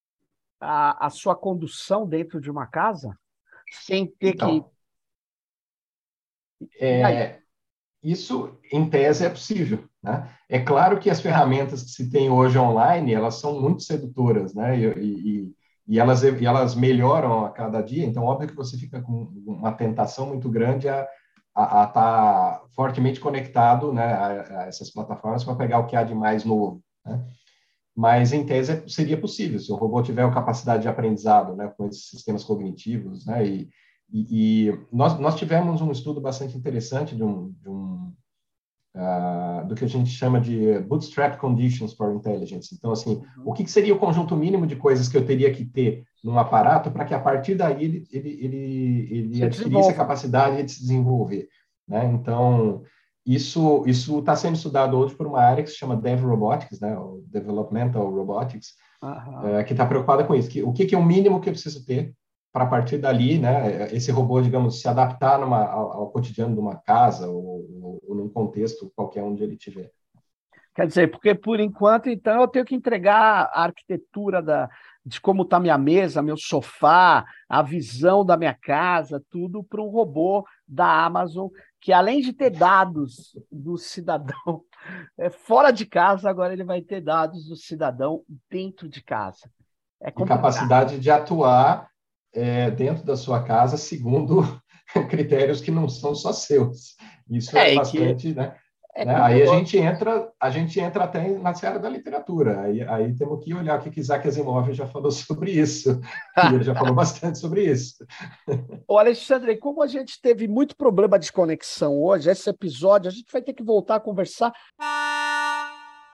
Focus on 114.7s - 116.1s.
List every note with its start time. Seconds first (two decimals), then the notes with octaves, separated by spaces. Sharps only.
114.81 D4 A#5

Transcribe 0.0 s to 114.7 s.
a, a sua condução dentro de uma casa sem ter então, que. É, isso, em tese, é possível. Né? É claro que as ferramentas que se tem hoje online, elas são muito sedutoras, né? E, e, e, elas, e elas melhoram a cada dia, então, óbvio que você fica com uma tentação muito grande a estar tá fortemente conectado né, a, a essas plataformas para pegar o que há de mais novo. Né? Mas, em tese, seria possível, se o robô tiver a capacidade de aprendizado né, com esses sistemas cognitivos, né, e, e, e nós, nós tivemos um estudo bastante interessante de um, de um uh, do que a gente chama de bootstrap conditions for intelligence. Então, assim, uhum. o que, que, seria o conjunto mínimo de coisas que eu teria que ter num aparato para que a partir daí ele, ele, ele, ele adquirisse a capacidade de se desenvolver, né? Então, isso isso está sendo estudado hoje por uma área que se chama Dev Robotics, né? Developmental Robotics, uh, que está preocupada com isso. Que, o que, que é o mínimo que eu preciso ter para partir dali, né, esse robô, digamos, se adaptar numa, ao, ao cotidiano de uma casa ou, ou, ou, num contexto qualquer onde ele estiver. Quer dizer, porque por enquanto, então, eu tenho que entregar a arquitetura da, de como está minha mesa, meu sofá, a visão da minha casa, tudo para um robô da Amazon, que além de ter dados do cidadão é, fora de casa, agora ele vai ter dados do cidadão dentro de casa. É e capacidade de atuar é, dentro da sua casa segundo critérios que não são só seus. Isso é, é bastante, que... né? É né? Aí a gente entra, a gente entra até na seara da literatura. Aí, aí temos que olhar o que Isaac Asimov já falou sobre isso. ele já falou bastante sobre isso. Ô Alexandre, como a gente teve muito problema de conexão hoje, esse episódio, a gente vai ter que voltar a conversar